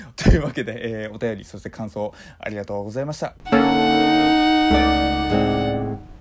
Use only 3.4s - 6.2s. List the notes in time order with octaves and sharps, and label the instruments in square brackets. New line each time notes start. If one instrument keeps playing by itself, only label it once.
[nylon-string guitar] D3 [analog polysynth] A#3 C#4 A4 [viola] D#4 [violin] F#5
[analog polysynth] C#2 D5 [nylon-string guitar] A3
[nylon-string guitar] A2 G#3 C4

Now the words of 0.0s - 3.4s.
というわけで、えー、お便りそして感想ありがとうございました。